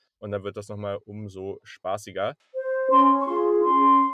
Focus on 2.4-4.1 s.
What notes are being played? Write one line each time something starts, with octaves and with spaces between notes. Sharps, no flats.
C5
C#4 C6
C#6
F4 G#4 C6
C#4 C6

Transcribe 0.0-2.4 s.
und dann wird das nochmal umso spaßiger.